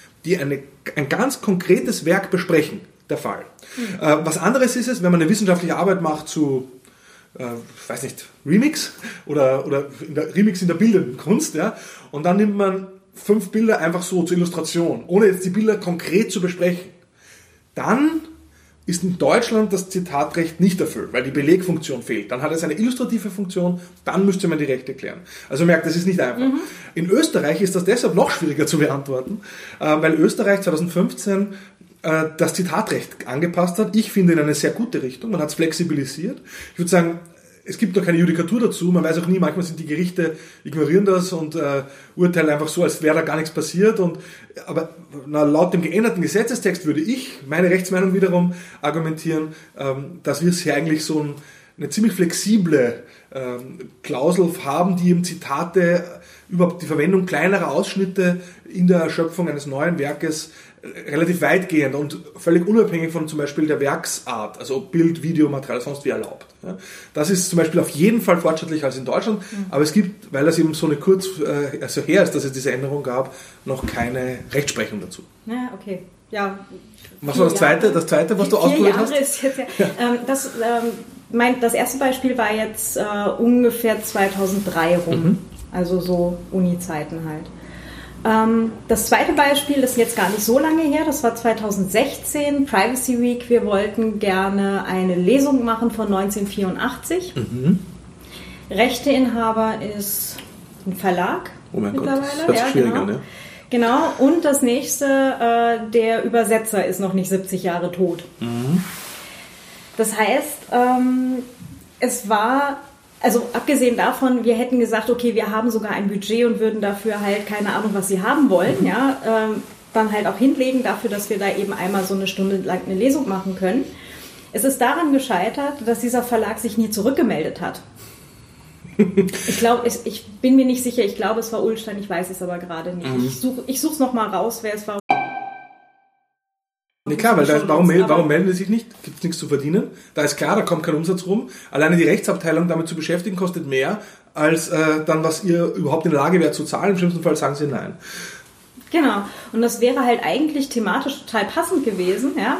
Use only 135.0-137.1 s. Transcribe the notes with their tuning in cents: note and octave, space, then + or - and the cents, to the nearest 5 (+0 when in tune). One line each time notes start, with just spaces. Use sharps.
G5 -10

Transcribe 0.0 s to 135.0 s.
die eine, ein ganz konkretes Werk besprechen, der Fall. Mhm. Was anderes ist es, wenn man eine wissenschaftliche Arbeit macht zu äh, weiß nicht, Remix oder, oder in der, Remix in der bildenden Kunst, ja, und dann nimmt man fünf Bilder einfach so zur Illustration, ohne jetzt die Bilder konkret zu besprechen. Dann ist in Deutschland das Zitatrecht nicht erfüllt, weil die Belegfunktion fehlt. Dann hat es eine illustrative Funktion, dann müsste man die Rechte klären. Also merkt, das ist nicht einfach. Mhm. In Österreich ist das deshalb noch schwieriger zu beantworten, äh, weil Österreich 2015 äh, das Zitatrecht angepasst hat. Ich finde in eine sehr gute Richtung. Man hat es flexibilisiert. Ich würde sagen, es gibt noch keine Judikatur dazu. Man weiß auch nie, manchmal sind die Gerichte, ignorieren das und äh, urteilen einfach so, als wäre da gar nichts passiert. Und, aber na, laut dem geänderten Gesetzestext würde ich, meine Rechtsmeinung wiederum, argumentieren, ähm, dass wir es hier eigentlich so ein, eine ziemlich flexible ähm, Klausel haben, die eben Zitate, überhaupt die Verwendung kleinerer Ausschnitte in der Erschöpfung eines neuen Werkes relativ weitgehend und völlig unabhängig von zum Beispiel der Werksart, also Bild, Video, Material, sonst wie erlaubt. Das ist zum Beispiel auf jeden Fall fortschrittlicher als in Deutschland, mhm. aber es gibt, weil das eben so eine kurz, äh, also her ist, dass es diese Änderung gab, noch keine Rechtsprechung dazu. Ja, okay. Ja. Was war das zweite, das zweite, was du ausprobiert hast? Ist jetzt, ja. Ja. Ähm, das, ähm, mein, das erste Beispiel war jetzt äh, ungefähr 2003 rum, mhm. also so Uni-Zeiten halt. Ähm, das zweite Beispiel ist jetzt gar nicht so lange her, das war 2016, Privacy Week. Wir wollten gerne eine Lesung machen von 1984. Mhm. Rechteinhaber ist ein Verlag oh mein mittlerweile. Gott, das ja, genau. An, ja. Genau, und das nächste, äh, der Übersetzer ist noch nicht 70 Jahre tot. Mhm. Das heißt, ähm, es war also abgesehen davon, wir hätten gesagt, okay, wir haben sogar ein Budget und würden dafür halt keine Ahnung, was sie haben wollen, ja, ähm, dann halt auch hinlegen dafür, dass wir da eben einmal so eine Stunde lang eine Lesung machen können. Es ist daran gescheitert, dass dieser Verlag sich nie zurückgemeldet hat. ich glaube, ich, ich, bin mir nicht sicher, ich glaube, es war Ulstein, ich weiß es aber gerade nicht. Mhm. Ich suche ich es nochmal raus, wer es war.